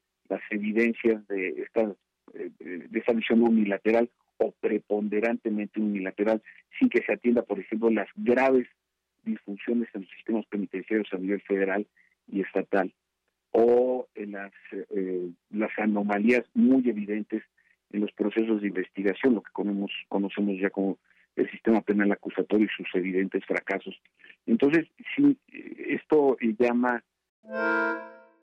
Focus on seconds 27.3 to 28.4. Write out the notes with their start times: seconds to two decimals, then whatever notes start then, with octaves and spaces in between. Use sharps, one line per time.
27.46 A3
27.50 C5
27.55 A#4
27.59 E4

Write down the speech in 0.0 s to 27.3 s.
las evidencias de esta eh, de esa visión unilateral o preponderantemente unilateral sin que se atienda por ejemplo las graves disfunciones en los sistemas penitenciarios a nivel federal y estatal o en las las anomalías muy evidentes en los procesos de investigación lo que conocemos conocemos ya como el sistema penal acusatorio y sus evidentes fracasos. Entonces sí esto llama